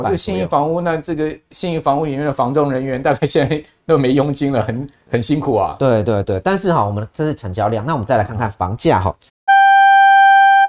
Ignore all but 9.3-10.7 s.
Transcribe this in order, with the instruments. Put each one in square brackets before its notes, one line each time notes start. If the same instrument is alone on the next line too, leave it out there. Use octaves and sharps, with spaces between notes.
[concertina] G5